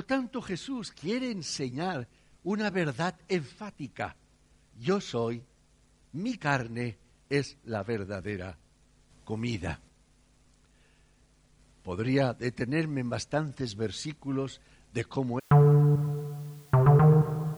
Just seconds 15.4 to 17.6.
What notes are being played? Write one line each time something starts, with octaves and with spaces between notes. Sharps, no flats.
D3
C3
D3
D#3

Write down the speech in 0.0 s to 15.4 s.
tanto, Jesús quiere enseñar una verdad enfática. Yo soy, mi carne es la verdadera comida. Podría detenerme en bastantes versículos de cómo